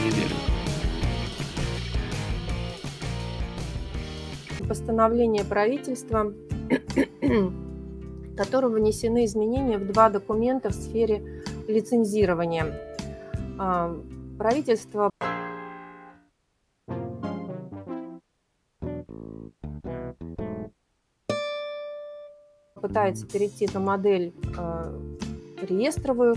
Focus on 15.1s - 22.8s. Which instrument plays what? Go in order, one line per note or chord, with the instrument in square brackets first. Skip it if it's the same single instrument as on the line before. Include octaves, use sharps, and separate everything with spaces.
[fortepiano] A#1 E6 [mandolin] G4 G#4 C5
[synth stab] F#2 A2 C3 F3 A#3 F4
G2 F3 G#3 C#4 F5 C6
C3 D#3 F#3
G2 G3
F3 C4 E4
[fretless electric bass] E2 B2 F#3 D4
A1
D2
C2 B2 D3 E3
E2
E1 G#2 F#3 A3
[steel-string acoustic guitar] D5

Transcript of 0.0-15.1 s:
неделю. Постановление правительства, которым внесены изменения в два документа в сфере лицензирования. Правительство